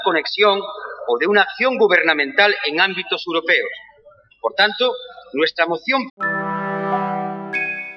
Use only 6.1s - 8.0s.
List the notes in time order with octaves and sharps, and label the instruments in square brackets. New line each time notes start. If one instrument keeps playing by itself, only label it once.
[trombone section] E3 G3 [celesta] E6 A6
[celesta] F#5
G#6 C#7 D#7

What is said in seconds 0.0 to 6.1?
conexión o de una acción gubernamental en ámbitos europeos por tanto, nuestra moción